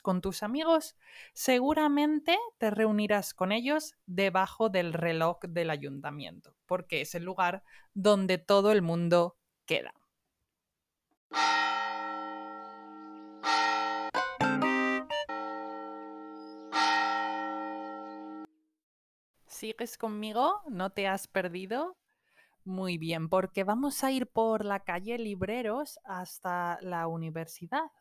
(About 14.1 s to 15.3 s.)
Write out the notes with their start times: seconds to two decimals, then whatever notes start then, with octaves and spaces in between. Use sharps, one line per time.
14.14 B4 C5 F#5
14.41 D3 G#3 C4 A4 C5 A5 F6
14.62 D#4 G4 D#5 C6 D#6
15.10 D5 A#5